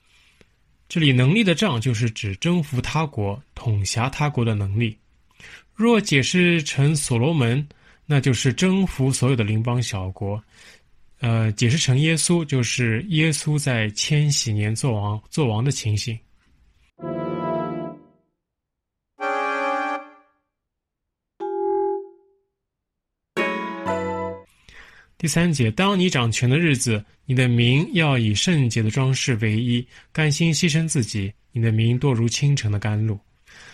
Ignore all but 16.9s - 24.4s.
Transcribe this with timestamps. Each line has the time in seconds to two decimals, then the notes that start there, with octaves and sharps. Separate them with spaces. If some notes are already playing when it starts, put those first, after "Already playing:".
17.01 G1 D#2 F3 E4
19.21 C#4 D4 G#4 G5
21.40 F4 G4 G#5
23.37 F#3 G#3 A3 C#4 E4 C#5 D#5
23.86 F#2 B4 E5 A5 B5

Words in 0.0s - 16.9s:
这里能力的杖就是指征服他国、统辖他国的能力。若解释成所罗门，那就是征服所有的邻邦小国；呃，解释成耶稣，就是耶稣在千禧年做王做王的情形。